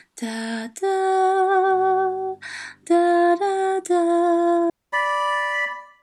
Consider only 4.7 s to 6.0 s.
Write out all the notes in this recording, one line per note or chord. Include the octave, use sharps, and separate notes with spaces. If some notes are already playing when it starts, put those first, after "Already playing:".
D5 B5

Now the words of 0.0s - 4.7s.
哒哒哒哒哒